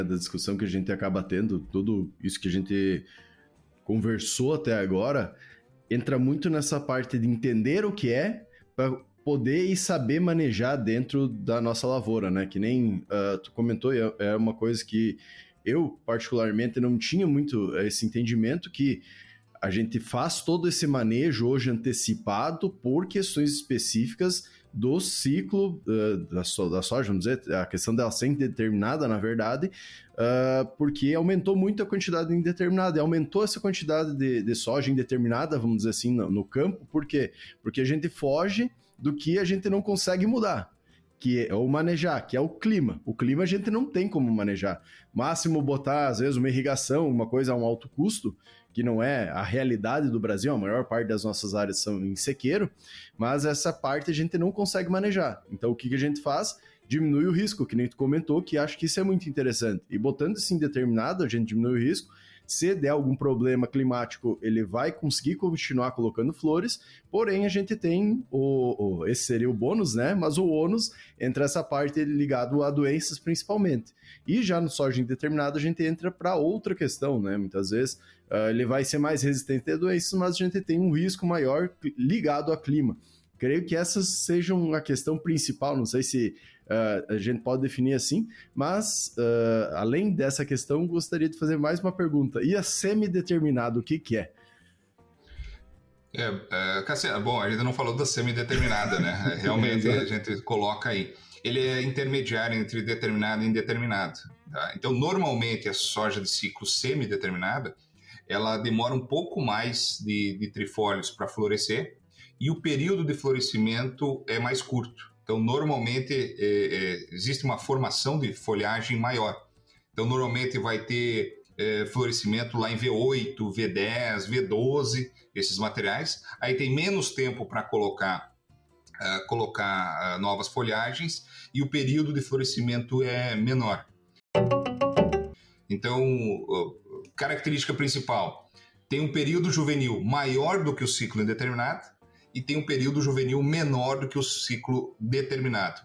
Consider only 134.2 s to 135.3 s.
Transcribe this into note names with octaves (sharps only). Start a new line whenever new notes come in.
E2 B2 G3 D4
C#4
B3
C#4
D2 C#3 E3 G3 D4
G4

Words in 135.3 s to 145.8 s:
Então, característica principal, tem um período juvenil maior do que o ciclo indeterminado, e tem um período juvenil menor do que o ciclo determinado.